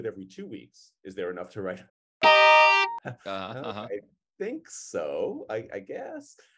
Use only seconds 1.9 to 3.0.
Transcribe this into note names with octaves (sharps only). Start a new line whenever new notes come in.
G4 D#5 A#5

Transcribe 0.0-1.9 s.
it every two weeks. Is there enough to write?